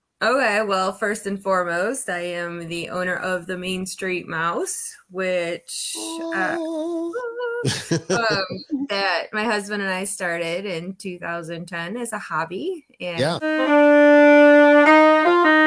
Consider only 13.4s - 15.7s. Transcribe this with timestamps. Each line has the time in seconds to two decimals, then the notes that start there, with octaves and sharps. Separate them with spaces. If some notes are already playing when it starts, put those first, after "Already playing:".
Already playing: D#4
13.58 C4
13.67 D4
14.86 D#4
15.25 F4
15.45 D#4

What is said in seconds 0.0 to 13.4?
Okay, well, first and foremost, I am the owner of the Main Street Mouse, which uh, um, that my husband and I started in 2010 as a hobby, and Yeah.